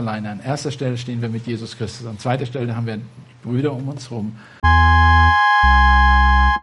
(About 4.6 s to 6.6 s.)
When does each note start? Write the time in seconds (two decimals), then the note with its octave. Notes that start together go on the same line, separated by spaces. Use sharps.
4.64 E2 G#5 C6
5.63 C2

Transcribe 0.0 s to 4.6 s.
alleine. An erster Stelle stehen wir mit Jesus Christus. An zweiter Stelle haben wir Brüder um uns herum.